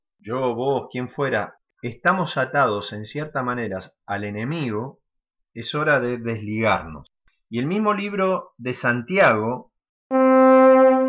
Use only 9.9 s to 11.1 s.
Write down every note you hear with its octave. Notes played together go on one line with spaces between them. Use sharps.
C4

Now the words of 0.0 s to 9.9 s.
yo, vos, quien fuera, estamos atados en cierta manera al enemigo, es hora de desligarnos. Y el mismo libro de Santiago